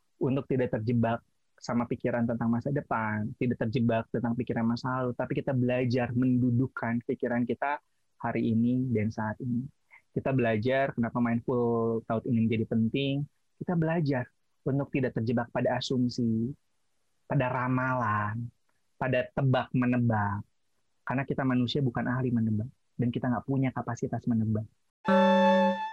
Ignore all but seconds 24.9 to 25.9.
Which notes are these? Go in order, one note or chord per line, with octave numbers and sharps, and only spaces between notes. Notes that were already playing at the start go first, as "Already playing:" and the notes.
G3 C#5 A5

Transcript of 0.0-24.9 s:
untuk tidak terjebak sama pikiran tentang masa depan, tidak terjebak tentang pikiran masa lalu, tapi kita belajar mendudukkan pikiran kita hari ini dan saat ini kita belajar kenapa mindful thought ini menjadi penting. Kita belajar untuk tidak terjebak pada asumsi, pada ramalan, pada tebak menebak. Karena kita manusia bukan ahli menebak dan kita nggak punya kapasitas menebak.